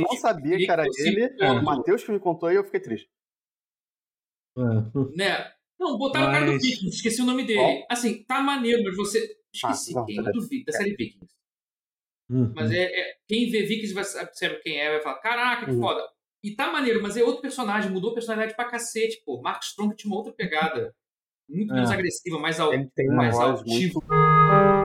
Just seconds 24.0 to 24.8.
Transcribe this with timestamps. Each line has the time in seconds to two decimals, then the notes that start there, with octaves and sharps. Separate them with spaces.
24.10 D3 D#3 G#4 D#6
24.49 G3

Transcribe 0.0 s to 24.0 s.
Eu não sabia que era ele, o Matheus que me contou e eu fiquei triste. É. Né? Não, botaram mas... o cara do Vikings, esqueci o nome dele. Oh. Assim, tá maneiro, mas você. Esqueci ah, quem é do Vikings, da série Vikings. Uhum. Mas é, é, quem vê Vikings vai saber quem é, vai falar: caraca, que uhum. foda. E tá maneiro, mas é outro personagem, mudou a personalidade pra cacete, pô. Mark Strong tinha uma outra pegada. Muito menos é. agressiva, mais, al tem mais altiva.